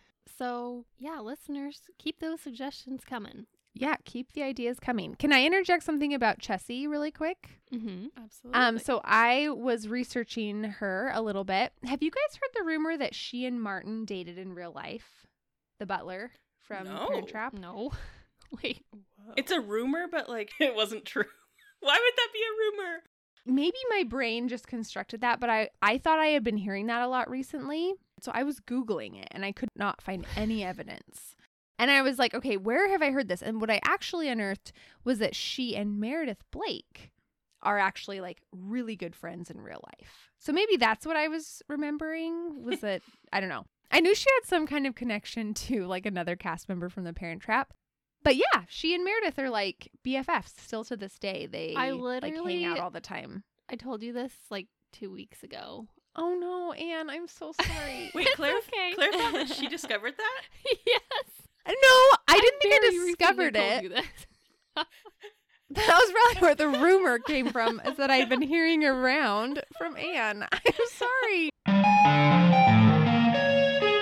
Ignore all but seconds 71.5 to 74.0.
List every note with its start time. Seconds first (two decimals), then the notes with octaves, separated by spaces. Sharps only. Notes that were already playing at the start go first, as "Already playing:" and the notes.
71.68 G3
71.84 G#5
72.05 D3
72.31 F3
72.53 G5
72.67 A2
72.88 D#3
73.06 A#3
73.34 C#5
73.82 G#4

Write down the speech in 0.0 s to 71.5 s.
So, yeah, listeners, keep those suggestions coming. Yeah, keep the ideas coming. Can I interject something about Chessy really quick? Mm-hmm. Absolutely. Um, so I was researching her a little bit. Have you guys heard the rumor that she and Martin dated in real life? The butler from No. Parent Trap. No. Wait. It's a rumor, but like it wasn't true. Why would that be a rumor? Maybe my brain just constructed that, but I I thought I had been hearing that a lot recently. So I was googling it and I could not find any evidence. And I was like, okay, where have I heard this? And what I actually unearthed was that she and Meredith Blake are actually like really good friends in real life. So maybe that's what I was remembering was that I don't know. I knew she had some kind of connection to like another cast member from The Parent Trap. But yeah, she and Meredith are like BFFs still to this day. They I like literally- hang out all the time. I told you this like two weeks ago. Oh no, Anne, I'm so sorry. Wait, Claire. okay. Claire thought that she discovered that. yes. no, I didn't think I Very recently discovered told it. you this. That was probably where the rumor came from, is that I'd been hearing around from Anne. I'm sorry.